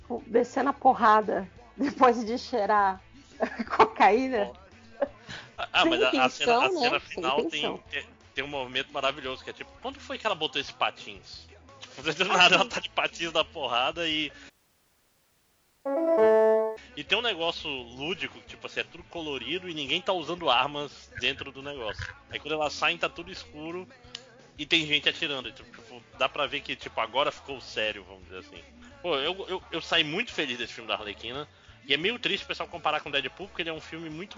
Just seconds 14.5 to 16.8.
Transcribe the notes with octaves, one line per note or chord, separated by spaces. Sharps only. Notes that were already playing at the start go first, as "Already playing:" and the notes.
C#4
E4
E4
A3